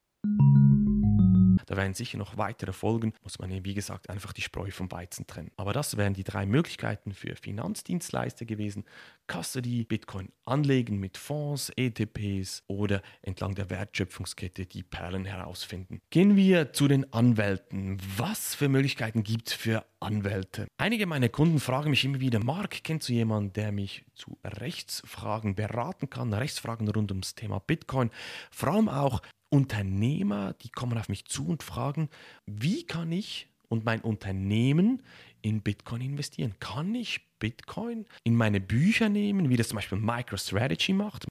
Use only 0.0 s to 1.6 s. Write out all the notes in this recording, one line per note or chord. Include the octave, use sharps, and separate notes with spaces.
G#3
C#3
G#3
G#1
G#1
G#2
F#3
F#3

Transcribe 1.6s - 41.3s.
Da werden sicher noch weitere folgen. Muss man, wie gesagt, einfach die Spreu vom Weizen trennen. Aber das wären die drei Möglichkeiten für Finanzdienstleister gewesen. Custody, Bitcoin anlegen mit Fonds, ETPs oder entlang der Wertschöpfungskette die Perlen herausfinden. Gehen wir zu den Anwälten. Was für Möglichkeiten gibt es für Anwälte? Einige meiner Kunden fragen mich immer wieder, Mark, kennst du jemanden, der mich zu Rechtsfragen beraten kann, Rechtsfragen rund ums Thema Bitcoin, vor allem auch Unternehmer, die kommen auf mich zu und fragen, wie kann ich und mein Unternehmen in Bitcoin investieren? Kann ich Bitcoin in meine Bücher nehmen, wie das zum Beispiel MicroStrategy macht?